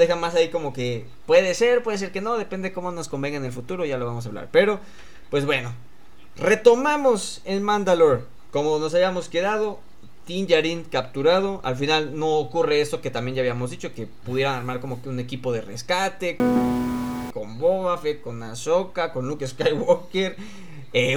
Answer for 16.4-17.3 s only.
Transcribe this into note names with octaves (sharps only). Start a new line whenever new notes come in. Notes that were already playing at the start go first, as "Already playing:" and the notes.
Already playing: B2 B3
B2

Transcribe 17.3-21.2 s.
con Boba Fett, con Ahsoka, con Luke Skywalker eh,